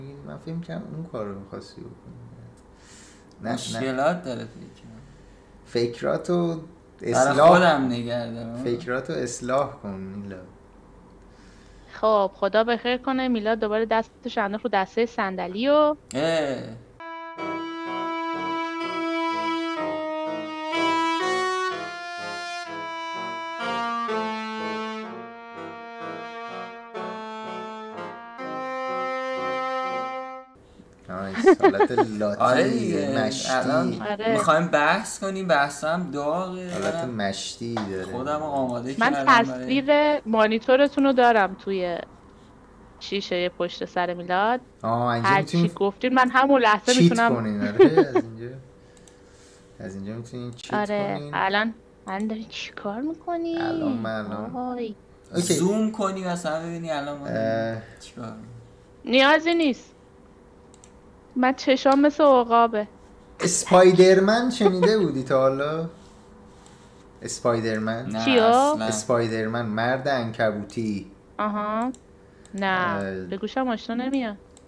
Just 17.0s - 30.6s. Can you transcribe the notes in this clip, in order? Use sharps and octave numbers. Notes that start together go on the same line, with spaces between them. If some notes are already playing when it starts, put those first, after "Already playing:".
Already playing: E4
G2 D#3 F#3 E4
B2 F#3
F#2 D3 F#3
B2 F#3 E4
A2 E3
G2 D3 F3 D#4
A2 E3
G2 D#3 F#3 E4
A#2 F3 F#4
G#2 E3 F4
G#2 F3
G#2 E3 E4
A#2 F#3
G2 D3 F3 A#3
A#2 F3 A3
G#2 E3
A#2 F#3 A#3
G2 E3
G#2 E3
B2 F#3
B2 F#3 A3
B2 F#3
G#2 F3 A#3
G#2 D#3 F#3 C4
B2 F#3
F#2 D#3 F#3
A#2 F#3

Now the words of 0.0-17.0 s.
میگی من فکر کنم اون کار رو می‌خواستی بکنی. نه نه. مشکلات داره فکر. فکراتو برای اصلاح خودم نگردم فکراتو اصلاح کن میلا. خب خدا بخیر کنه. میلاد دوباره دستش انداخت رو دسته صندلی و